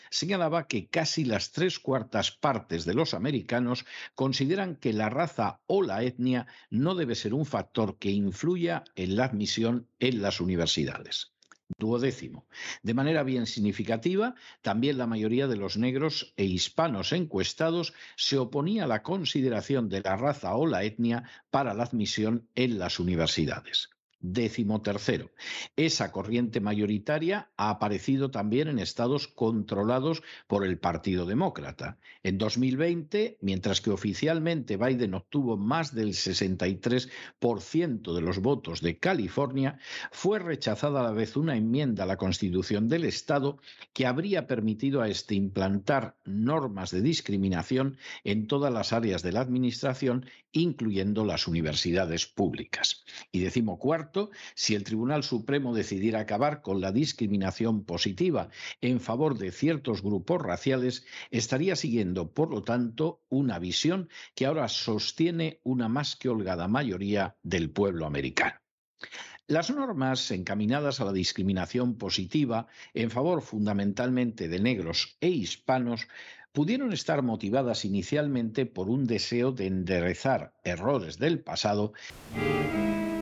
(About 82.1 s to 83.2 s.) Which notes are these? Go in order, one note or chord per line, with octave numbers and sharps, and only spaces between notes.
D#2 G#2 D3 G4 G#4 F5
G#3 D#4 E4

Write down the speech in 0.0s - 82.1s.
señalaba que casi las tres cuartas partes de los americanos consideran que la raza o la etnia no debe ser un factor que influya en la admisión en las universidades. Duodécimo. De manera bien significativa, también la mayoría de los negros e hispanos encuestados se oponía a la consideración de la raza o la etnia para la admisión en las universidades. Décimo tercero. Esa corriente mayoritaria ha aparecido también en estados controlados por el Partido Demócrata. En 2020, mientras que oficialmente Biden obtuvo más del 63% de los votos de California, fue rechazada a la vez una enmienda a la Constitución del Estado que habría permitido a este implantar normas de discriminación en todas las áreas de la Administración, incluyendo las universidades públicas. Y decimo si el Tribunal Supremo decidiera acabar con la discriminación positiva en favor de ciertos grupos raciales, estaría siguiendo, por lo tanto, una visión que ahora sostiene una más que holgada mayoría del pueblo americano. Las normas encaminadas a la discriminación positiva en favor fundamentalmente de negros e hispanos pudieron estar motivadas inicialmente por un deseo de enderezar errores del pasado